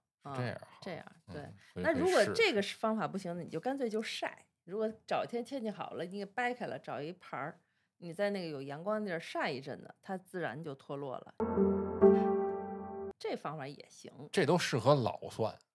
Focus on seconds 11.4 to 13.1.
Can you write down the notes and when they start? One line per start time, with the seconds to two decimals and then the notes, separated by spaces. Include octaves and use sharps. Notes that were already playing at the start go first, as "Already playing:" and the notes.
Already playing: F2 A3 A#3 A4
11.56 G3
12.01 G3 A3 G4